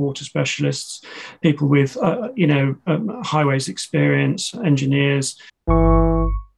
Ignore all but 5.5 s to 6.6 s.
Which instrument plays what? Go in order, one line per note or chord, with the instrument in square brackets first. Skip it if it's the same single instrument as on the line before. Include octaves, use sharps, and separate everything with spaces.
[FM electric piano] G1 C#6 [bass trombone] E3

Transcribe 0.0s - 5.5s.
water specialists, people with, uh, you know, um, highways experience, engineers,